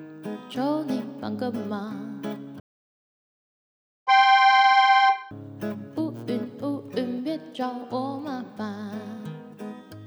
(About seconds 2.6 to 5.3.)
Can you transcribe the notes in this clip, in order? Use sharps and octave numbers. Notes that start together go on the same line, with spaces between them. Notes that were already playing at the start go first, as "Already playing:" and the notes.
G5 C6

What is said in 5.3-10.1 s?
乌云乌云，别找我麻烦。